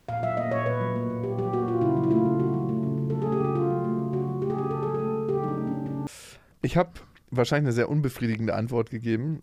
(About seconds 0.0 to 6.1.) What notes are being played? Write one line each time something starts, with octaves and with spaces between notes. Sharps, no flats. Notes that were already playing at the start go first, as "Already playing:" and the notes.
A#2 F5
F#3 E5
A#3 D#5
A#2 C#5
A#2 B4
F#3
A#3
A#2
A#2 G4
F#3 G4
A#3 F#4
A#2 F4
C#3 E4
F#3
E4
A3 F4
C#3
C#3 F#4
F#3
A3
C#3
C#3
F#3 A4
A3 G#4
G4
C#3 F#4
C#3 F4
F#3
A3
C#3
C#3 F#4
F#3
A3 G4
G#4
C#3 G4
C#3 A4
F#3 G#4
A4
A3
C#3
C#3 G4
F#3 D#4
D4
A3
C#3 C#4
C#3 D4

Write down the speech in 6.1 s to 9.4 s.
Ich habe wahrscheinlich eine sehr unbefriedigende Antwort gegeben.